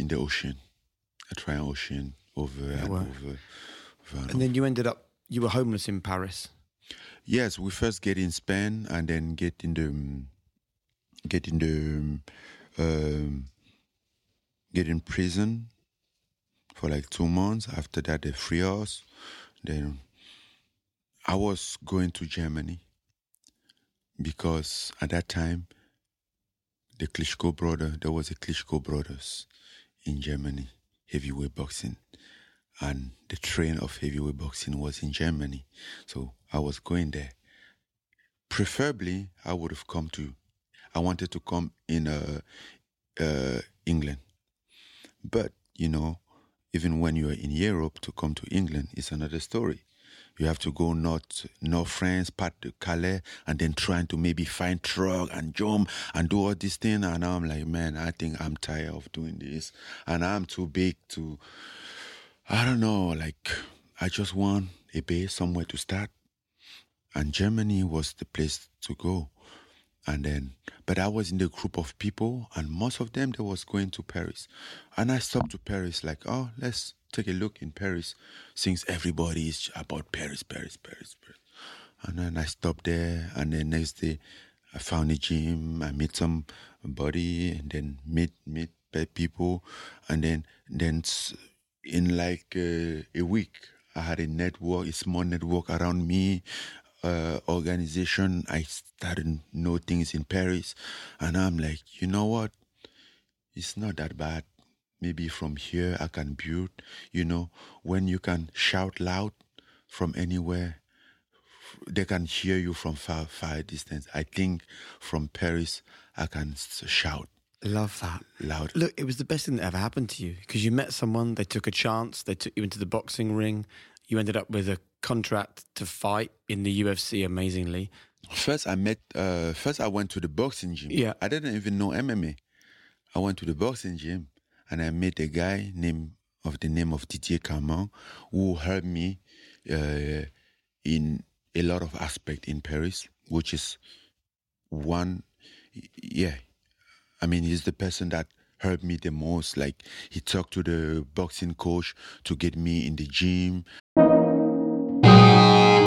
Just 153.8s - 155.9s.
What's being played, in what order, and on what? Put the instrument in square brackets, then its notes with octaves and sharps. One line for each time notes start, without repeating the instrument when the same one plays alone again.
[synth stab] E3 D#4 [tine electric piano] A#3 C#4
[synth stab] A#2 F#3 D#6 [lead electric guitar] D#4 G#4 [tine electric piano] F#5 G5